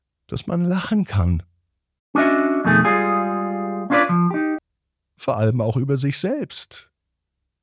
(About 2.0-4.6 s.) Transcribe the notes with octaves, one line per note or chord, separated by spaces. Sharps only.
C#4 D4 F#4 D#5 E5
F2 B2 D#3 A3 G#4
G3 G#3 F4 G#4
C#4 D4 F4 G#4 B4 D5
F3
D#4 G4